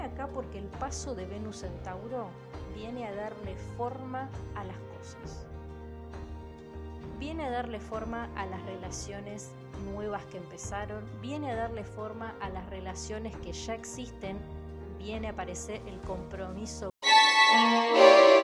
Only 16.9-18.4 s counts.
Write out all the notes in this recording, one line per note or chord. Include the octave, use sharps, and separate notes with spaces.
A5 C#6 B6
A#3
E4 F4 G4 C#5 D5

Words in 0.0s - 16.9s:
acá porque el paso de Venus en Tauro viene a darle forma a las cosas. Viene a darle forma a las relaciones nuevas que empezaron, viene a darle forma a las relaciones que ya existen, viene a aparecer el compromiso